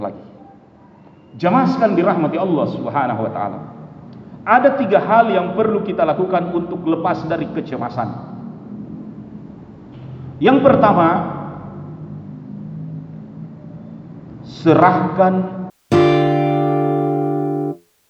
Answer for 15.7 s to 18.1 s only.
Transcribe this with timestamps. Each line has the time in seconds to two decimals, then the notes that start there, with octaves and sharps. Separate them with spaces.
15.92 D3 F4 G4